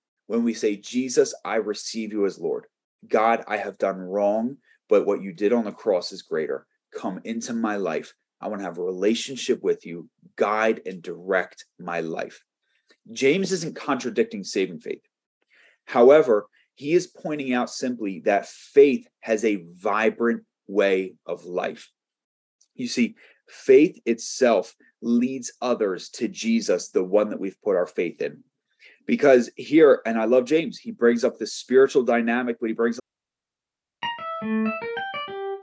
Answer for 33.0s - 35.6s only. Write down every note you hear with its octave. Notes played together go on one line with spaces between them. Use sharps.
A#5
E5
A3
E5
A#4
G5
D5
G4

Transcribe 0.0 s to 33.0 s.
When we say, Jesus, I receive you as Lord. God, I have done wrong, but what you did on the cross is greater. Come into my life. I want to have a relationship with you, guide and direct my life. James isn't contradicting saving faith. However, he is pointing out simply that faith has a vibrant way of life. You see, faith itself leads others to Jesus, the one that we've put our faith in. Because here, and I love James, he brings up the spiritual dynamic, but he brings